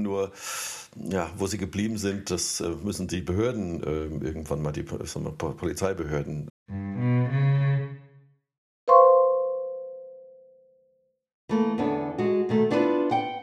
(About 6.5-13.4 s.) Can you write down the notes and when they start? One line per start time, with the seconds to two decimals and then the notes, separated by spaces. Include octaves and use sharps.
6.69 G2
6.99 B2
7.30 C#3
8.88 B4 C5 F5 C6 C#6
11.49 E3 A3 A#3
11.78 E2 D3 B3 C#4 D4
12.18 G#3 F#4
12.49 B2 D#3 A3
12.71 B3 D4 E4 F4 G4 B4
13.11 F#5 G5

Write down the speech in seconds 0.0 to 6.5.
nur ja, wo sie geblieben sind, das äh, müssen die Behörden äh, irgendwann mal die Polizeibehörden